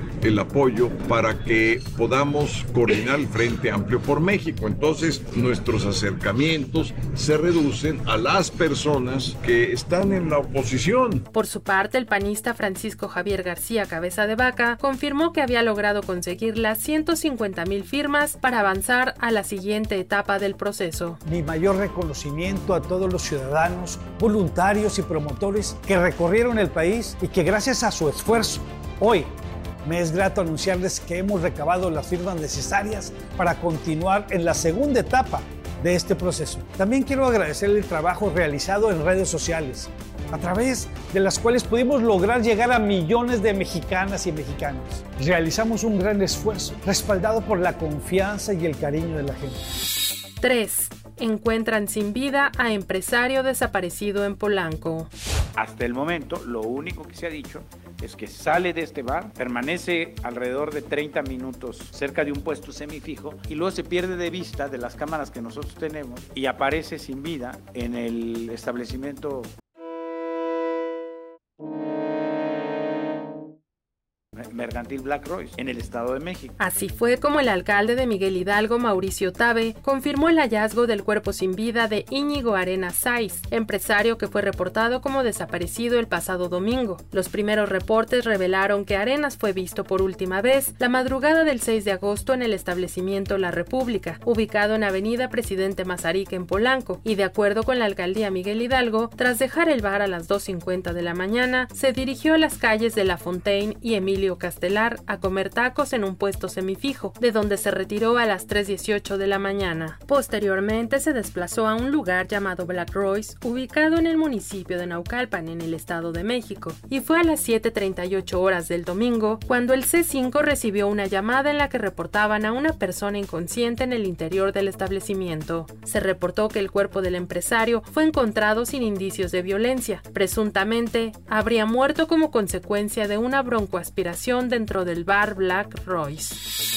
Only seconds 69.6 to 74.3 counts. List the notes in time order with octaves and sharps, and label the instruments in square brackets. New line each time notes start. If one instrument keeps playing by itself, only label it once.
[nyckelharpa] E4 B4
[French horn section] D3 D#3 A3 C#4 D#4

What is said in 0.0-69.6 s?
el apoyo para que podamos coordinar el Frente Amplio por México. Entonces, nuestros acercamientos se reducen a las personas que están en la oposición. Por su parte, el panista Francisco Javier García Cabeza de Vaca confirmó que había logrado conseguir las 150 mil firmas para avanzar a la siguiente etapa del proceso. Mi mayor reconocimiento a todos los ciudadanos, voluntarios y promotores que recorrieron el país y que gracias a su esfuerzo hoy me es grato anunciarles que hemos recabado las firmas necesarias para continuar en la segunda etapa de este proceso. También quiero agradecer el trabajo realizado en redes sociales, a través de las cuales pudimos lograr llegar a millones de mexicanas y mexicanos. Realizamos un gran esfuerzo, respaldado por la confianza y el cariño de la gente. 3. Encuentran sin vida a empresario desaparecido en Polanco. Hasta el momento, lo único que se ha dicho es que sale de este bar, permanece alrededor de 30 minutos cerca de un puesto semifijo y luego se pierde de vista de las cámaras que nosotros tenemos y aparece sin vida en el establecimiento